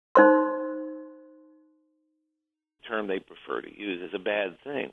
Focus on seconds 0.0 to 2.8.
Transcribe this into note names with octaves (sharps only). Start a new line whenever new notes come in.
D#4 C5 C6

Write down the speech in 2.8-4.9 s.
term they prefer to use as a bad thing.